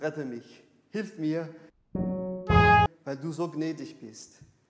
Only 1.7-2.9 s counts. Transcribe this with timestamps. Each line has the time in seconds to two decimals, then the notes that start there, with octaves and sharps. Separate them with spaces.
1.95 F#3
2.49 E2 G#2 G#3 G#4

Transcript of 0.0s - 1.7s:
rette mich. Hilf mir,